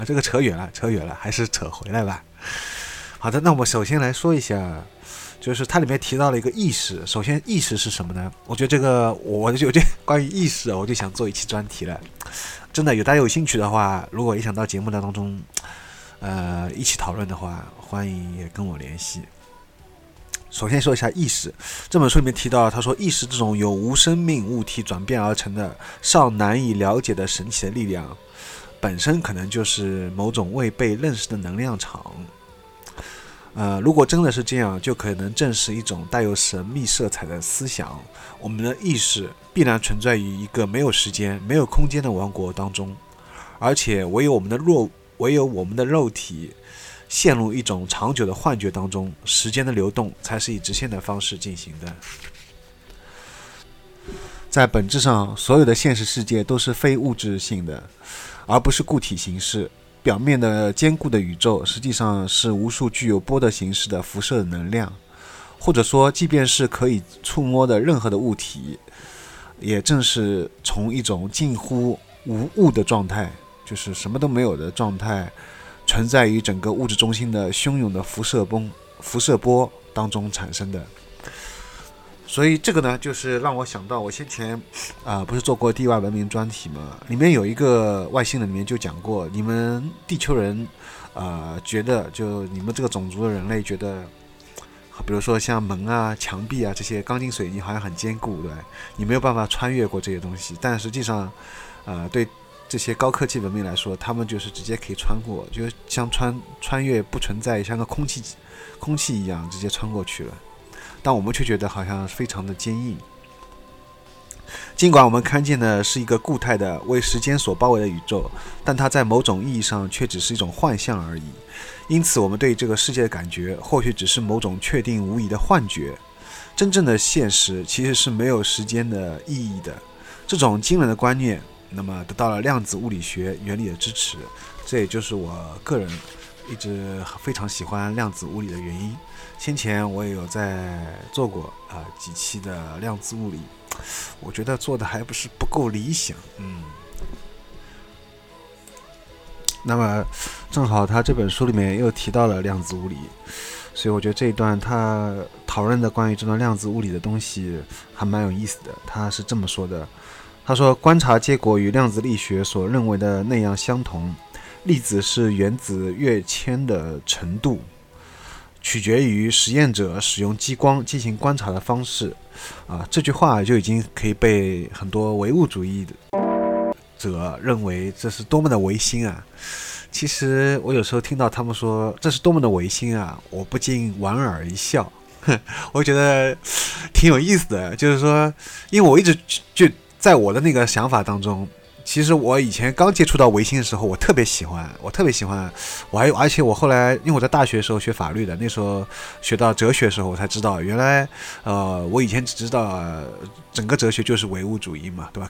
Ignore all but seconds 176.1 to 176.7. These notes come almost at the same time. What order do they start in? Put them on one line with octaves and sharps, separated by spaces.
G3 A#3 E4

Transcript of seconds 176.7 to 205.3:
者认为这是多么的唯心啊！其实我有时候听到他们说这是多么的唯心啊，我不禁莞尔一笑，我觉得挺有意思的。就是说，因为我一直就。在我的那个想法当中，其实我以前刚接触到唯心的时候，我特别喜欢，我特别喜欢，我还而且我后来，因为我在大学的时候学法律的，那时候学到哲学的时候，我才知道原来，呃，我以前只知道整个哲学就是唯物主义嘛，对吧？